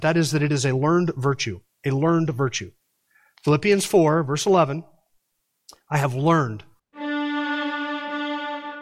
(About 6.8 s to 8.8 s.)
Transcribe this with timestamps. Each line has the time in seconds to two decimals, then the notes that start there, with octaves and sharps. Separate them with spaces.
6.97 D4
8.08 D4